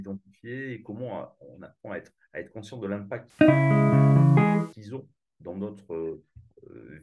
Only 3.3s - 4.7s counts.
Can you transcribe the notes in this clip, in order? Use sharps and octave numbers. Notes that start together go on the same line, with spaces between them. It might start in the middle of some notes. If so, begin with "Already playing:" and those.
D#4
C#3 E4
G#3
C#3
E3
G#3 G#4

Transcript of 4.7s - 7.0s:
qu'ils ont dans notre euh,